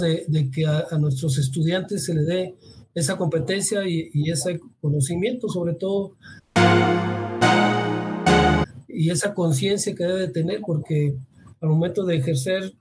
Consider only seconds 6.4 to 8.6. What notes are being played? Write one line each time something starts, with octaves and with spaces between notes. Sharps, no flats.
G#2 F3 A#3 F4 F#5
A#2 F3 G#3 D#4 F#5
D#2 D3 F3 G#3 F#5